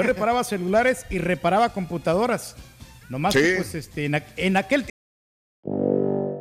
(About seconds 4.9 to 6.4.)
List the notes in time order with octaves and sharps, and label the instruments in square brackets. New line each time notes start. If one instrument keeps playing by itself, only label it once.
[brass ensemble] G1